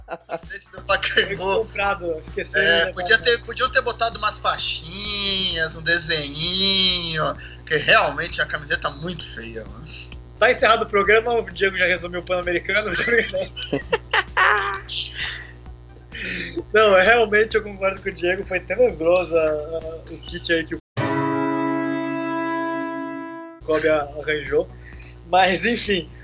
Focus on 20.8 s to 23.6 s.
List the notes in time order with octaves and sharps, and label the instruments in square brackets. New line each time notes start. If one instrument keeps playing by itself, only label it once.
[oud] C#3 [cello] E4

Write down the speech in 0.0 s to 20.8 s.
comprado, esqueci. É, podia ter, podiam ter botado umas faixinhas, um desenho, que realmente a camiseta é muito feia, mano. Tá encerrado o programa, o Diego já resumiu o Pan-Americano. Não, é, realmente eu concordo com o Diego, foi tenebroso o kit aí que o